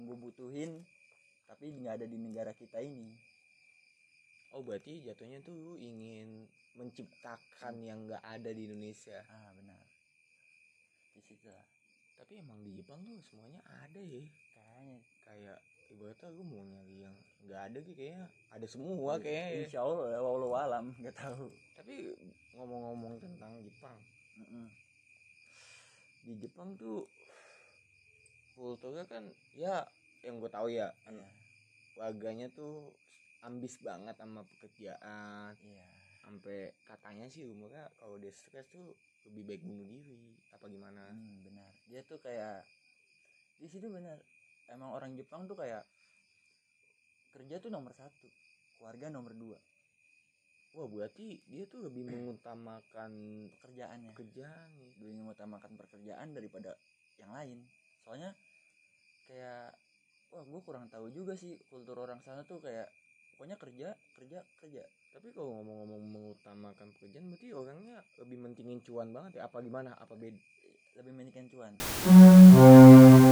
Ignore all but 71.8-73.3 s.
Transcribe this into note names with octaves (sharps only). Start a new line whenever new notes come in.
F#3
C3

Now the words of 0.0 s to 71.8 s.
gue butuhin tapi nggak ada di negara kita ini Oh berarti jatuhnya tuh lu ingin menciptakan yang nggak ada di Indonesia. ah benar di situ lah Tapi emang di Jepang tuh semuanya ada ya. kayaknya Kayak ibaratnya lu mau nyari yang nggak ada gitu kayaknya ada semua kayaknya. insya Allah ya walau alam nggak tahu Tapi ngomong-ngomong tentang Jepang, Mm-mm. di Jepang tuh kulturnya kan ya yang gue tahu ya iya warganya tuh ambis banget sama pekerjaan iya sampai katanya sih umurnya kalau dia stres tuh lebih baik bunuh diri apa gimana Hmm, benar. Dia tuh kayak di situ benar. Emang orang Jepang tuh kayak kerja tuh nomor satu, keluarga nomor dua, Wah berarti dia tuh lebih mengutamakan pekerjaannya. pekerjaan nih. Lebih mengutamakan pekerjaan daripada yang lain. Soalnya kayak wah gue kurang tahu juga sih kultur orang sana tuh kayak pokoknya kerja kerja kerja. Tapi kalau ngomong-ngomong mengutamakan pekerjaan berarti orangnya lebih mentingin cuan banget ya apa gimana apa beda? Lebih menikah cuan.